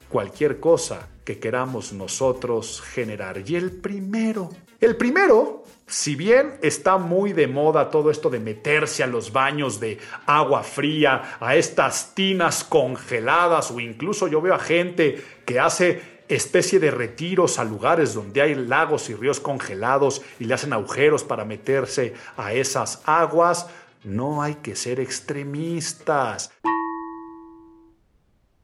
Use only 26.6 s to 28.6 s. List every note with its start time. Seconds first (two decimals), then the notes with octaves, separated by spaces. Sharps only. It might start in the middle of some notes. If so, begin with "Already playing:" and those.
26.64 E4 A5 B5 C#6 A#6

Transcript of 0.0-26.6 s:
cualquier cosa que queramos nosotros generar. Y el primero, el primero, si bien está muy de moda todo esto de meterse a los baños de agua fría, a estas tinas congeladas o incluso yo veo a gente que hace especie de retiros a lugares donde hay lagos y ríos congelados y le hacen agujeros para meterse a esas aguas, no hay que ser extremistas.